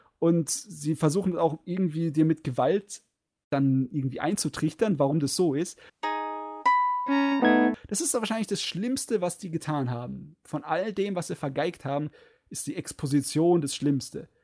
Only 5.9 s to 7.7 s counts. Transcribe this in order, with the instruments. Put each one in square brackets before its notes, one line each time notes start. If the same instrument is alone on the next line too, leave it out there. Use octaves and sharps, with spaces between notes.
[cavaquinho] D#4 G#4
B5
[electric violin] C#4 A#5
[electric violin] A3 [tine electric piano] B3 D#4 G#6